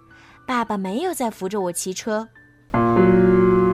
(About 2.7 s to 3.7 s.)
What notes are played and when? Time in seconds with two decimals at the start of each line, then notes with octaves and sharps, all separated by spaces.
2.74 A#2
2.96 F#3